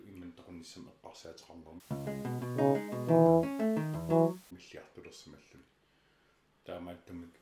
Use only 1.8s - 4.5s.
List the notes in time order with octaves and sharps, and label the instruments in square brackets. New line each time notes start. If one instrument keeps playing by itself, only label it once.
[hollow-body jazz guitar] C#2
G#3
B2
B2
[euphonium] C#3 [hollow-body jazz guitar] D#4
[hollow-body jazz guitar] G#3
B2
[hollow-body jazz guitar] D#3 [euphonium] E3
[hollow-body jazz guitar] E2
C#4
A3
D#3
E2
[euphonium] E3 [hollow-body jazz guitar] F#3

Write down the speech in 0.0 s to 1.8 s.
имман тоқунниссам эққарсаатеқарнер